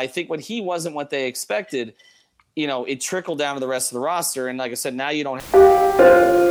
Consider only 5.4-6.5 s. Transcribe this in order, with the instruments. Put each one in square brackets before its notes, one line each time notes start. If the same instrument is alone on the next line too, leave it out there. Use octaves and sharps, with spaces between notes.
[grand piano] G4 [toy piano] F5
[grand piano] F4 [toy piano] C5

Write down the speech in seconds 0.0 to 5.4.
I think when he wasn't what they expected, you know, it trickled down to the rest of the roster. And like I said, now you don't